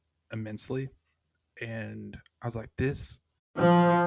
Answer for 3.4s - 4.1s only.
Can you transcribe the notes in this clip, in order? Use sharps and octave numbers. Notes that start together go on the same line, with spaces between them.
F3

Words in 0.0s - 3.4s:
immensely. And I was like, this